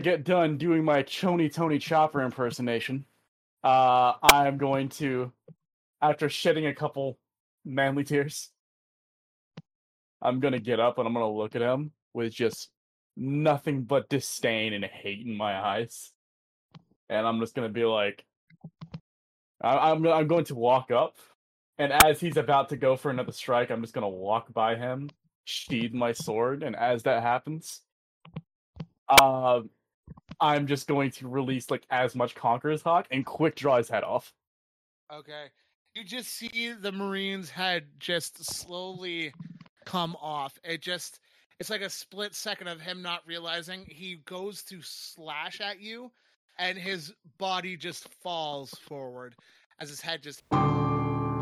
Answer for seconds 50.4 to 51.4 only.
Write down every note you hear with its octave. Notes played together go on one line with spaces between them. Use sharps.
D#1 D3 G5 C6 D6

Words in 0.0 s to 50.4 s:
get done doing my Chony Tony Chopper impersonation, uh, I'm going to, after shedding a couple manly tears, I'm gonna get up and I'm gonna look at him with just nothing but disdain and hate in my eyes, and I'm just gonna be like, I, I'm I'm going to walk up, and as he's about to go for another strike, I'm just gonna walk by him, sheathe my sword, and as that happens, uh, I'm just going to release like as much Conqueror's Haki and quick draw his head off. Okay. You just see the Marine's head just slowly come off. It just it's like a split second of him not realizing he goes to slash at you and his body just falls forward as his head just